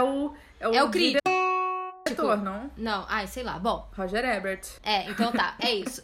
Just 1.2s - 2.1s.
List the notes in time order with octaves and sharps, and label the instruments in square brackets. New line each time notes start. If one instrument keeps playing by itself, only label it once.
[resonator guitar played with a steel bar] F#4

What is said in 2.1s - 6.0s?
diretor, não? Não, ai, sei lá. Bom, Roger Ebert. É, então tá, é isso.